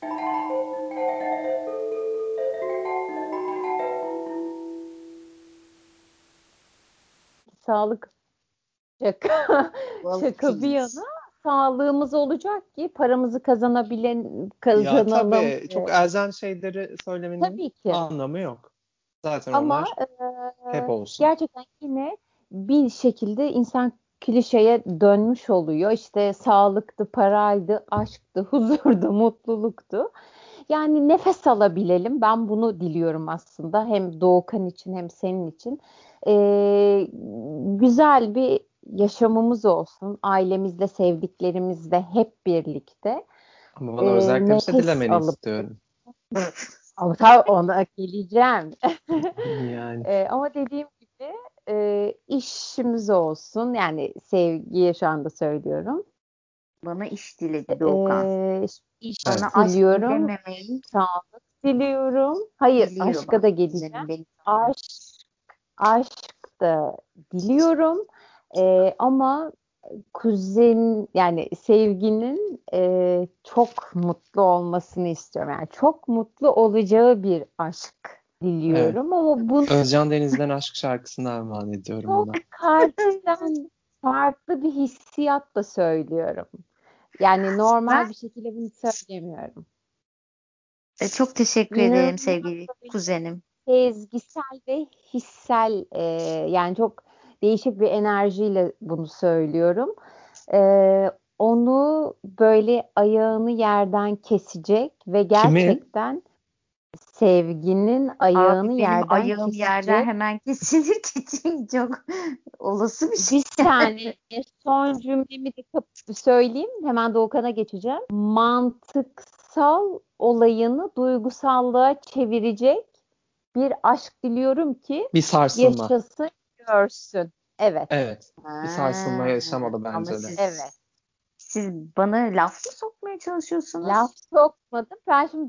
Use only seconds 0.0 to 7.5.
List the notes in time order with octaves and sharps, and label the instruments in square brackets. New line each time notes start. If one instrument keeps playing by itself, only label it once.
[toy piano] D#4 E5 G5
B5
F#5 A5
D#4 C6
G5 B5
C5
D#4
G5
C5 F#5 A5
E5 G5
D#4 D#5 F#5
E5
C5 E5
A4
A4
A4
C5 E5
E5
F#4
E5 G5
F#4 F#5 A5
D#4
D#5
F#4 G5 B5
G5 B5
F#4
F#5 A5
B4 E5 G5
E4
E4